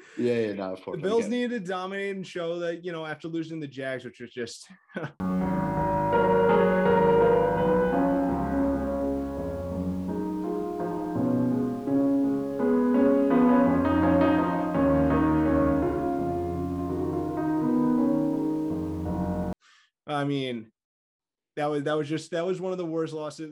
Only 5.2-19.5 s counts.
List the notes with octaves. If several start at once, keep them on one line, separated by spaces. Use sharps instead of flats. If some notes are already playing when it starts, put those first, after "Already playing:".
Already playing: F#2
G#1
G#1
F#3 A#4
F#3 G#4
G#1 A#4
F3 B4
B1 B4
F3 C#4
C#2
C#4
C#2
C#4
G#3
F2
F#2
G#3 D#4
G#3 F4
F3 D#4
B2 C#4
G#3
C#3 C#4
G#3
G#3 B3
G#3 C#4
F3 B3
C#4
F2 C#4
D#4
F3 C#4
D#4
F3 D#4
D#2 C#4
D#2 D#4
C#2 C#4
C#3 F4
F2
C#3
F4
D#3 F#4
F4
D#3
D#4
D#3 B3
D#3 C#4
G#3 D#4
F2
F#1